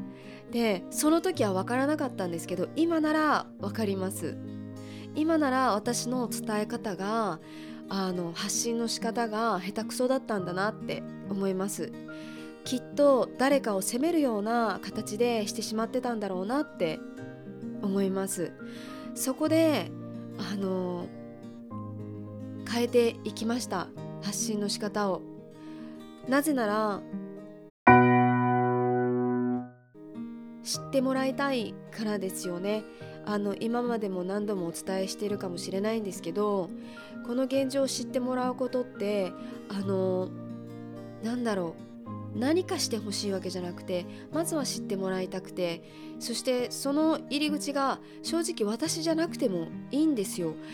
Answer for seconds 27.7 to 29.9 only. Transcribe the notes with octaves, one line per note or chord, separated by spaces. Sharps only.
B2 F#5 B5 F#6 A#6 D7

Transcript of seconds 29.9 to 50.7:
知ってもらいたいからですよね。あの今までも何度もお伝えしているかもしれないんですけどこの現状を知ってもらうことってあのなんだろう。何かしてほしいわけじゃなくてまずは知ってもらいたくてそしてその入り口が正直私じゃなくてもいいんですよ。